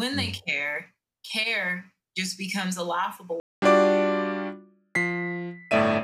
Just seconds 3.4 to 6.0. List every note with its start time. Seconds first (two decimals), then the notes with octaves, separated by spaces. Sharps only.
3.62 G3 D4 F4 F#4 D5 D6
4.95 F3 B6 C7
5.71 G1 A2 A3 D5 E5 D#7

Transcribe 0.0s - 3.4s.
when they mm. care, care just becomes a laughable